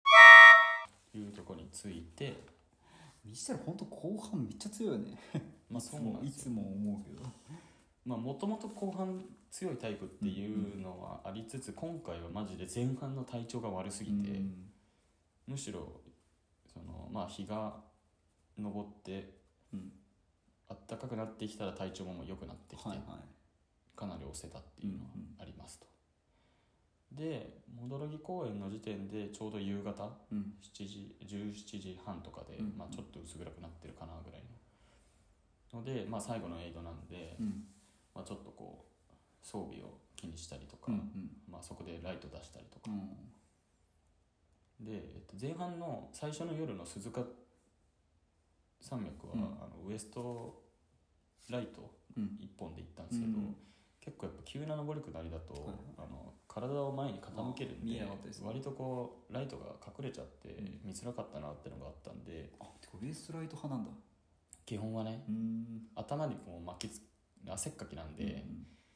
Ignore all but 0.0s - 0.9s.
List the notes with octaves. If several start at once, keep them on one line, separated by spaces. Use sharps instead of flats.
E5 A#5 C#6 D6